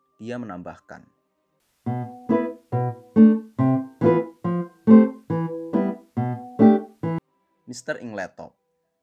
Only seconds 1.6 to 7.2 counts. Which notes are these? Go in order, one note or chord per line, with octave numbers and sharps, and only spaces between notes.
B2
B3 E4 B4
B2
A3 D4
C3
E3 B3 F4 B4
F3
A3 C4 G4 C5
E3
G3 B3 E4
B2
A3 D4 G4
E3